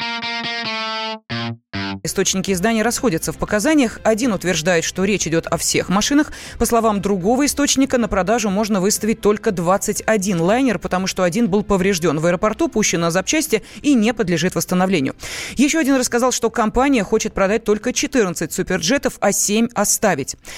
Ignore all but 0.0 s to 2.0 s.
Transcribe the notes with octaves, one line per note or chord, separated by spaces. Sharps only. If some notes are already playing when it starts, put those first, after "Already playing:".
A#3
A#3
A#3
A3
A#2
G2